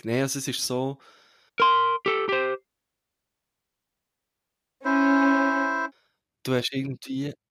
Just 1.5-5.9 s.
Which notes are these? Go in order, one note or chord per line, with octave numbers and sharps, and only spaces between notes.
A#4 C6
G4 A4
G4 C5
C#4 E4 C5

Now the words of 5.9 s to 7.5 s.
du hast irgendwie,